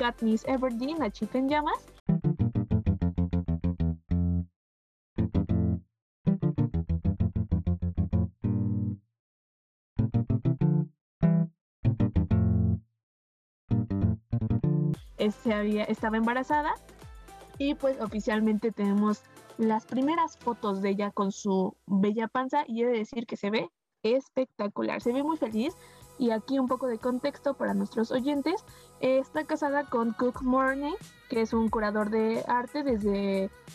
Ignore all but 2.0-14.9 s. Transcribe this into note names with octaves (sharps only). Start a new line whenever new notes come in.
E3 G3
D3 F3
G2 A#2
G2 A#2
F2 A2
E2 G2
F2
F2
F2
E2
F2
E2
F2
F2 A2
E2 G2
F2 A2
E3 G3
D3 F3
A#2 D3
E2
E2
E2 G2
F2 A2
F2 A2
E2 G2
F2
F2
E2 G2
F2 A2
G2 A#2
A2 C3
G2 A#2
A2 C3
C3 E3
D3 F3
E3 G3
A2 C3
G2 A#2
E2 G2
F2 A2
G2 A#2
G2
F2 A2
A#2
A2
G2 A#2
D3 F3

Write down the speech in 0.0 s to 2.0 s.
Katniss Everdeen, la chica en llamas,